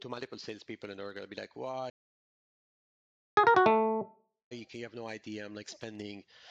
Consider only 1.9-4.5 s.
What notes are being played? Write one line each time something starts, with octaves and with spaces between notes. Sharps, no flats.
G#4
A#4
F#4
A3